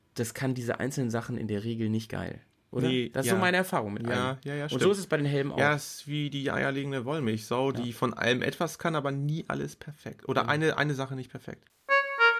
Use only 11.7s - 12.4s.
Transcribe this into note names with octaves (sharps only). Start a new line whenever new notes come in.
C#5
A#4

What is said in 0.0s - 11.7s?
das kann diese einzelnen Sachen in der Regel nicht geil. Oder? Nee, das ist ja. so meine Erfahrung mit Ja, allem. ja, ja, Und stimmt. so ist es bei den Helmen auch. Ja, es ist wie die eierlegende Wollmilchsau, die von allem etwas kann, aber nie alles perfekt. Oder eine, eine Sache nicht perfekt.